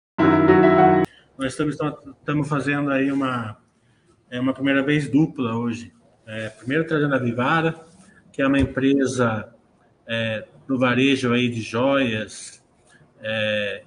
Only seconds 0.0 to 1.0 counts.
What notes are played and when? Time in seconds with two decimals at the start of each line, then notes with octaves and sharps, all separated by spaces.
0.18 F#2 D#3 F#3 E4
0.33 E4
0.48 F#3 F#4
0.63 E4 E5
0.78 D#3 F#3 F#4 F#5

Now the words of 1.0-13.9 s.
nós estamos, estamos fazendo aí uma, é uma primeira vez dupla hoje. É, primeiro trazendo a Vivara, que é uma empresa é, do varejo aí de joias é,